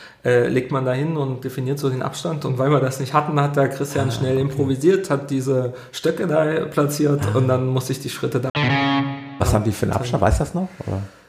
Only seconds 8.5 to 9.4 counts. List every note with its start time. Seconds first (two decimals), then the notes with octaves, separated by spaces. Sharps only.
8.56 D3
8.63 B2
8.70 C#3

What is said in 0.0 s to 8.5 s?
äh, legt man da hin und definiert so den Abstand. Und weil wir das nicht hatten, hat der Christian ah, schnell okay. improvisiert, hat diese Stöcke da platziert ah. und dann musste ich die Schritte da.